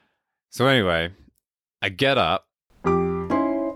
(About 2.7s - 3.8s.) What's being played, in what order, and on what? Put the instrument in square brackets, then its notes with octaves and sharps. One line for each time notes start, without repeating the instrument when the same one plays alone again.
[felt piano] F2 G4 D6
[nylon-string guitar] C#4 E4 C5 [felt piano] D#4 C6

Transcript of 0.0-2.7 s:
So, anyway, I get up